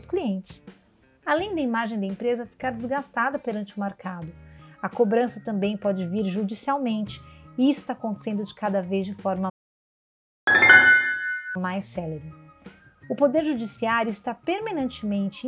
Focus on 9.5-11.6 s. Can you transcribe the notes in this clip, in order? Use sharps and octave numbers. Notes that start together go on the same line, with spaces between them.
G#6
A6
C7
F#6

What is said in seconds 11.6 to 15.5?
mais célere. O Poder Judiciário está permanentemente